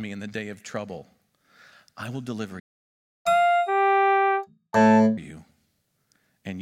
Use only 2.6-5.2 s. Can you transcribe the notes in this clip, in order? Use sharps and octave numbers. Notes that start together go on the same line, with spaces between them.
F5 D#6
G4
A2 A5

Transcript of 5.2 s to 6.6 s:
you, and